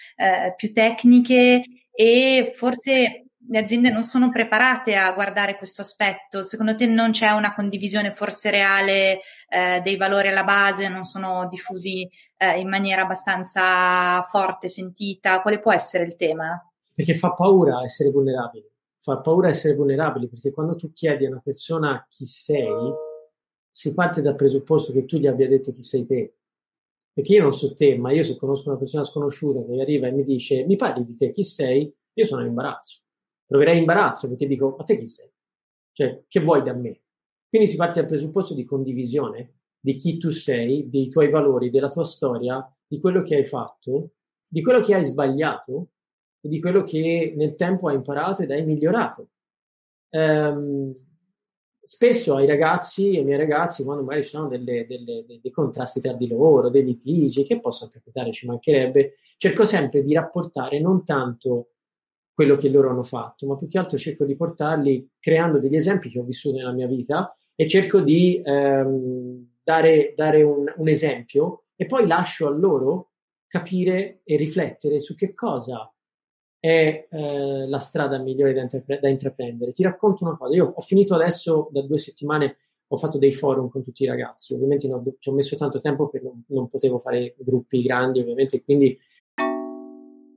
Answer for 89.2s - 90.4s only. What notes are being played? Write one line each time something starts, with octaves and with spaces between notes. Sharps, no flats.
B3 D4 F#4 E5 G5 C#6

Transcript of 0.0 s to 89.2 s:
eh, più tecniche e forse le aziende non sono preparate a guardare questo aspetto. Secondo te non c'è una condivisione forse reale eh, dei valori alla base, non sono diffusi eh, in maniera abbastanza forte, sentita? Quale può essere il tema? Perché fa paura essere vulnerabili. Fa paura essere vulnerabili perché quando tu chiedi a una persona chi sei, si parte dal presupposto che tu gli abbia detto chi sei te. Perché io non so te, ma io se conosco una persona sconosciuta che arriva e mi dice mi parli di te, chi sei, io sono in imbarazzo. Proverei imbarazzo perché dico, ma te chi sei? Cioè, che vuoi da me? Quindi si parte dal presupposto di condivisione di chi tu sei, dei tuoi valori, della tua storia, di quello che hai fatto, di quello che hai sbagliato e di quello che nel tempo hai imparato ed hai migliorato. Um, spesso ai ragazzi e ai miei ragazzi, quando magari ci sono delle, delle, dei contrasti tra di loro, dei litigi che possono capitare, ci mancherebbe, cerco sempre di rapportare non tanto quello che loro hanno fatto, ma più che altro cerco di portarli creando degli esempi che ho vissuto nella mia vita e cerco di ehm, dare, dare un, un esempio e poi lascio a loro capire e riflettere su che cosa è eh, la strada migliore da, intrapre- da, intraprendere. Ti racconto una cosa, io ho finito adesso da due settimane, ho fatto dei forum con tutti i ragazzi, ovviamente ho, ci ho messo tanto tempo perché non, non, potevo fare gruppi grandi, ovviamente, quindi